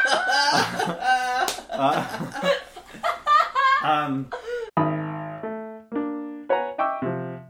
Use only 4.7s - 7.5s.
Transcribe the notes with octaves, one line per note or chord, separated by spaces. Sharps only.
G#1 D#3 E5 B5 D#6
A3
A#3 D4
B4 C#5 F#5 G#5 A#5
D#5 E5 G5 C#6 D6 E6
C3 F3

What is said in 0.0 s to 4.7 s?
Uh, um,